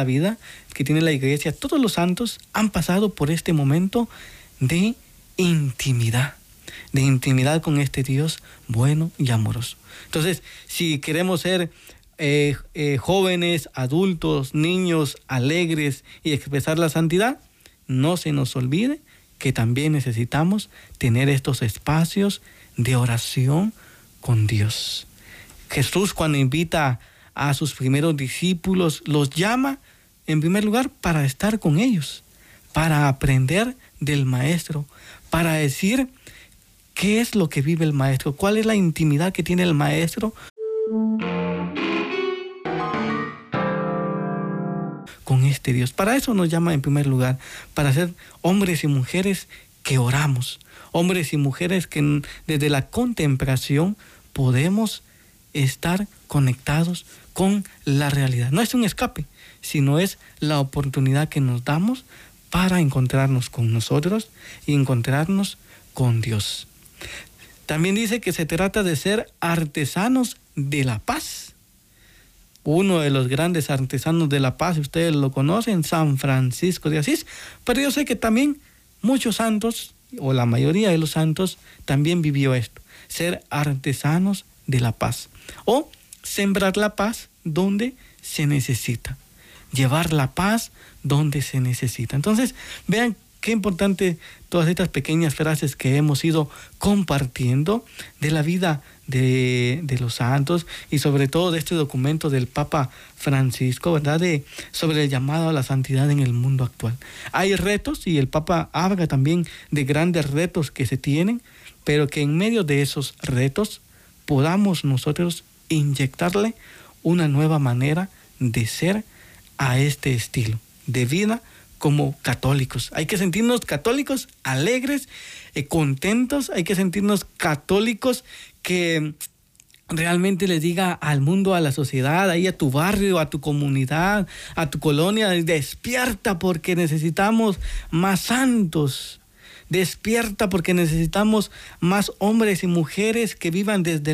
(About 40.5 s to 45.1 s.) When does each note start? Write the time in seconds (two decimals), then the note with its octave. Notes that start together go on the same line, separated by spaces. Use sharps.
40.58 A4
40.89 A3
41.21 F2 A#4
41.55 D4
41.77 C4 E4 F4 G#4
42.11 F#4 G4
42.65 A#1 A#2 D#3 E3 F#4 G5
42.78 F#5 G#5 C6 D#6
42.93 F#2 A2 D3 A3 A#3
43.10 C#6 D6 A#6 B6
43.54 D3 E3 G3 A#3 C4